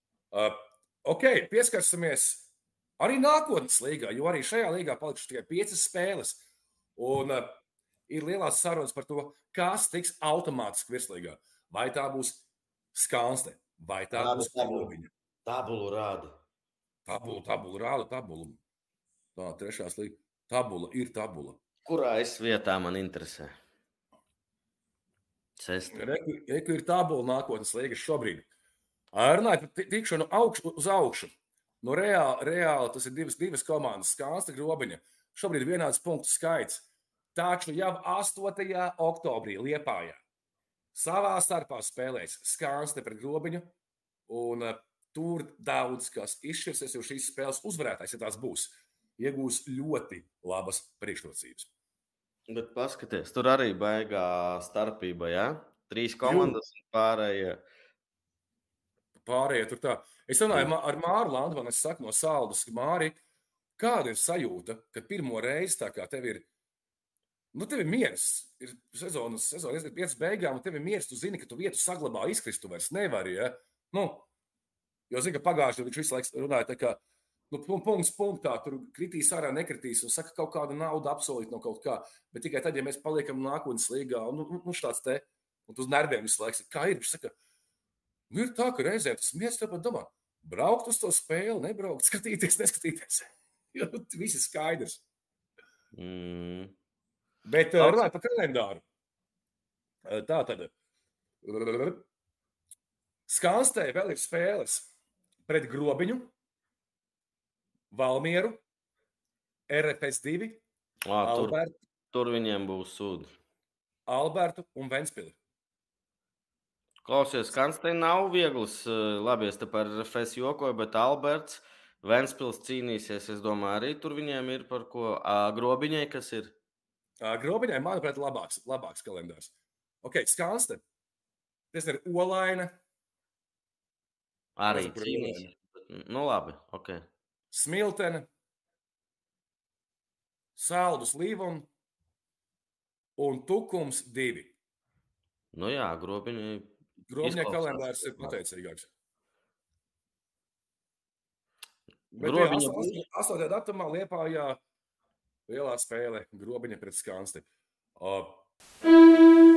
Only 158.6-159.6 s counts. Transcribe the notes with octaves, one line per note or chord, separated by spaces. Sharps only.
E4
E4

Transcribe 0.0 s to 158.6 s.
Uh, ok, pieskarsimies arī nākotnes līgā, jo arī šajā līgā palikušas tikai piecas spēles. Un uh, ir lielās sarunas par to, kas tiks automātiski virslīgā. Vai tā būs skanste, vai tā Rāda būs tabula. Tabulu rāda. Tabula, tabula, rāda tabulu. Tā, trešās līga. Tabula ir tabula. Kurā es vietā man interesē? Reku, reku ir tabula nākotnes līga šobrīd. Runājot par tikšanu augš, uz augšu. Nu, reāli, reāli tas ir divas, divas komandas, skāsta grobiņa. Šobrīd ir vienāds punktu skaits. Taču jau 8. oktobrī Liepājā savā starpā spēlēs Skānste pret Grobiņu. Un uh, tur daudz kas izšķirsies, jo šīs spēles uzvarētājs, ja tās būs, iegūs ļoti labas priekšrocības. Bet paskatieties, tur arī baigā starpība. Ja? Trīs komandas un pārējie. Pārējie tur tā. Es runāju ar Māru Landmanu, es saku no Saldus, Māri, kāda ir sajūta, kad pirmo reizi tā kā tev ir Nu, tev ir miers. Ir sezonas, sezonas ir piecas beigām, un tev ir miers. Tu zini, ka tu vietu saglabā, izkrist, tu vairs nevari. Ja? Nu, jo, zini, ka pagājušajā viņš visu laiku runāja, tā kā, nu, punkts punktā, tur kritīs ārā, nekritīs, un saka, kaut kāda nauda apsolīt no kaut kā. Bet tikai tad, ja mēs paliekam nākotnes līgā, un nu, nu, nu tāds te, un tu uz nerviem visu laiku, kā ir, viņš saka, nu, ir tā, ka reizēm tas miers tev pat domā, braukt uz to spēli, nebraukt, skatīties, neskatīties. jo nu, viss ir skaidrs. Mm. Bet uh, runājot par kalendāru. Uh, tā tad. Skanstē vēl ir spēles pret Grobiņu, Valmieru, RFS2, Ā, Albertu, tur, tur viņiem būs sūdi. Albertu un Ventspili. Klausies, Kanstē nav viegls. Labi, es te par RFS jokoju, bet Alberts Ventspils cīnīsies. Es domāju, arī tur viņiem ir par ko. Grobiņai, kas ir? Grobiņai, manuprāt, labāks, labāks kalendārs. Ok, skanste. Tas ir olaina. Arī cīnīs. Nu, labi, ok. Smiltene, saldus līvums un tukums divi. Nu jā, grobiņai. Grobiņai kalendārs ir pateicīgāks. Grobiņa 8. datumā Liepājā lielā spēle, grobiņa pret skansti. Uh,